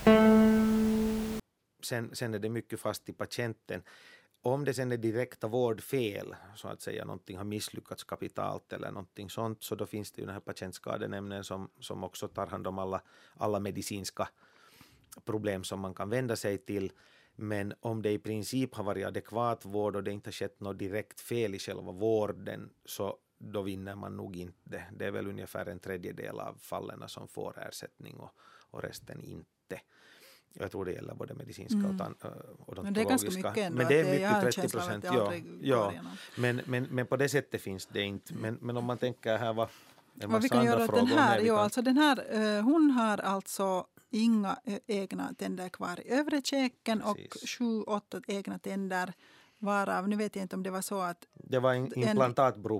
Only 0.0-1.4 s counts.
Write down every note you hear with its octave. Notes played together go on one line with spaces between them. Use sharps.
A3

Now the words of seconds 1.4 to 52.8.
sen, sen är det mycket fast i patienten. Om det sen är direkta vårdfel, så att säga, någonting har misslyckats kapitalt eller någonting sånt, så då finns det ju den här patientskadenämnden som, som också tar hand om alla, alla medicinska problem som man kan vända sig till. Men om det i princip har varit adekvat vård och det inte har skett något direkt fel i själva vården, så då vinner man nog inte. Det är väl ungefär en tredjedel av fallen som får ersättning och, och resten inte. Jag tror det gäller både medicinska och tan- odontologiska. Mm. Men det är ganska mycket ändå, Men det är mycket 30 känsla av att procent. Ja, ja. Men, men, men på det sättet finns det inte. Men, men om man tänker här vad Vad vi kan göra åt den här? Jo, alltså den här eh, hon har alltså inga eh, egna tänder kvar i övre käken och sju, åtta egna tänder varav, nu vet jag inte om det var så att Det var en en- implantatbro